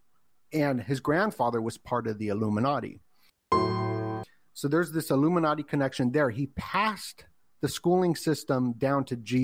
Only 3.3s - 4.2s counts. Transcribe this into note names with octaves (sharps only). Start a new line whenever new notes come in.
A2 F#3 C6